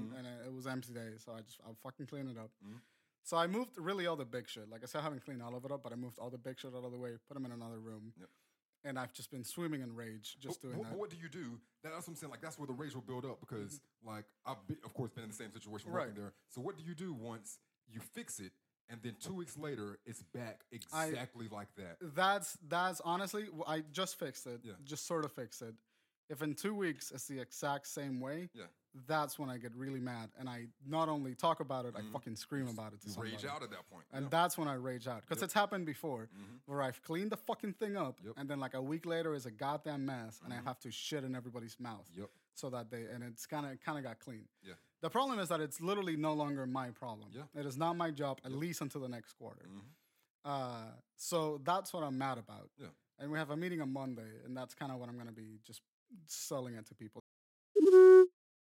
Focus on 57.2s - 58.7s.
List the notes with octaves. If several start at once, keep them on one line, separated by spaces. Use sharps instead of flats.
G#4
D#4
G4
F#4